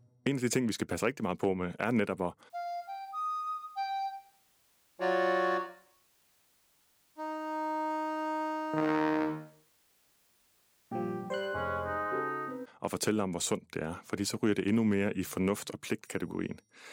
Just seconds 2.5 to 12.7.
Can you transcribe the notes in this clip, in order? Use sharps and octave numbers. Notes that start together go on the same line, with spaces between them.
F5
G5
D#6
G5
F#3 F4 F#4 C#5 D5
D#4
D#3
G2 A#2 F3 G4
G3 C5 C6 F#6
F1 G#3 C#4
D#4
C#3 F#4 A4
C4 B4